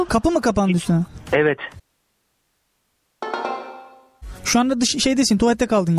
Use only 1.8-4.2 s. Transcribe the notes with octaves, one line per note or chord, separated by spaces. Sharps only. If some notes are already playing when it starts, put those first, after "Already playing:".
A4
A#4
C4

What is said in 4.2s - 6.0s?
Şu anda dış, şeydesin tuvalette kaldın yani.